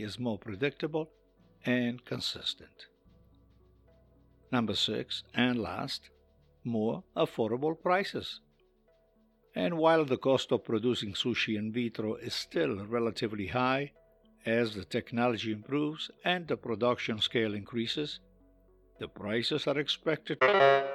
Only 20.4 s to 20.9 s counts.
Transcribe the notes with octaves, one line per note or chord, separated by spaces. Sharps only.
C3
G#3
G3
C#3